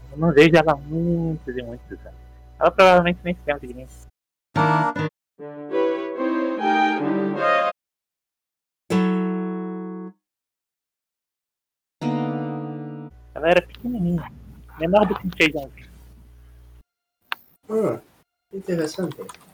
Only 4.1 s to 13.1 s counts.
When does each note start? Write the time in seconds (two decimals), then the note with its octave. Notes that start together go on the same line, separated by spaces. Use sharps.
4.56 D#3 A#3 D4 E4 A#4
4.96 D#3 D4 B4
5.39 D3
5.71 E4 G4 B4 C#5
6.16 C4 D#4 E4 C5 C#5
6.60 A3 D#4 G4 A#4 G5 G#5
7.01 D3 F#3 G3 D#4 E4 G4
7.37 C5 C#5 D#5 F5
8.90 F#3 E4 A4 C#5
12.01 D3 A#3 B3 D#4